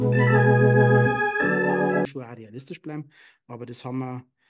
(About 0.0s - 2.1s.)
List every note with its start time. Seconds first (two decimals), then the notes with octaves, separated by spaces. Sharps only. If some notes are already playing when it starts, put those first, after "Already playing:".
Already playing: B2 G#3 B3
0.12 A5
0.19 B5
0.27 A4 A5
0.34 G#4 G#5
1.40 D3 F#3 B3 D4 A4 A5
1.69 G#4 G#5
1.89 E5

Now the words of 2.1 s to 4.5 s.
schon auch realistisch bleiben, aber das haben wir